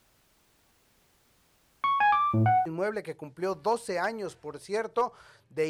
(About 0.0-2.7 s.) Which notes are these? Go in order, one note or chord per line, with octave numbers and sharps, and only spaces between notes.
C#6
G#5
D6
A2
F#5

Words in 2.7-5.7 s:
inmueble que cumplió 12 años, por cierto, de